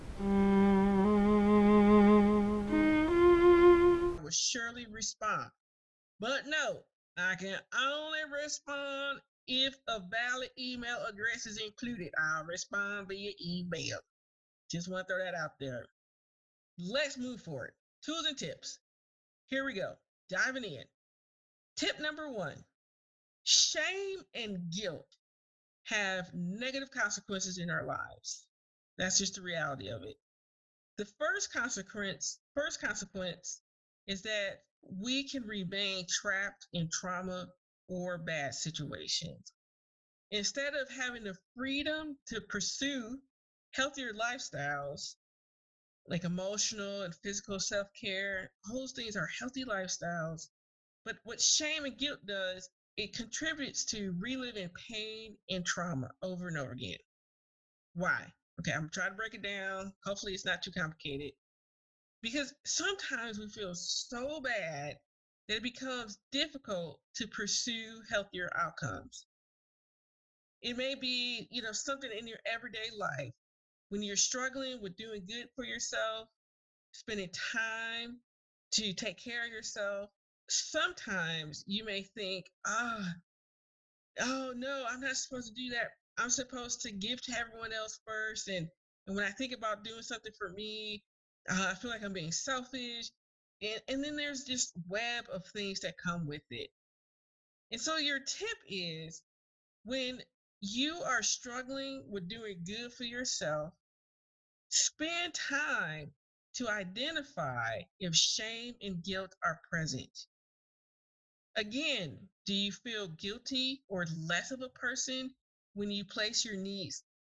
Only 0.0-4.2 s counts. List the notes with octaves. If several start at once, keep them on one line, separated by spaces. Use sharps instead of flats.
G3
G#3
D#4
F4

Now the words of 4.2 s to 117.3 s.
will surely respond. But no, I can only respond if a valid email address is included. I'll respond via email. Just want to throw that out there. Let's move forward. Tools and tips. Here we go. Diving in. Tip number one shame and guilt have negative consequences in our lives. That's just the reality of it. The first consequence, first consequence is that we can remain trapped in trauma or bad situations. Instead of having the freedom to pursue healthier lifestyles, like emotional and physical self care, those things are healthy lifestyles. But what shame and guilt does, it contributes to reliving pain and trauma over and over again. Why? Okay, I'm trying to break it down. Hopefully, it's not too complicated because sometimes we feel so bad that it becomes difficult to pursue healthier outcomes. It may be, you know, something in your everyday life when you're struggling with doing good for yourself, spending time to take care of yourself. Sometimes you may think, ah, oh, oh no, I'm not supposed to do that. I'm supposed to give to everyone else first. And, and when I think about doing something for me, uh, I feel like I'm being selfish. And, and then there's this web of things that come with it. And so your tip is when you are struggling with doing good for yourself, spend time to identify if shame and guilt are present. Again, do you feel guilty or less of a person when you place your needs